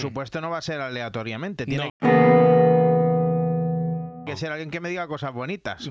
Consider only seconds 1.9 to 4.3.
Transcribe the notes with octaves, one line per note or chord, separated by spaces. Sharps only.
E2 C#3 A#3 B3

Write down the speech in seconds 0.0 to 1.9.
supuesto no va a ser aleatoriamente, tiene No.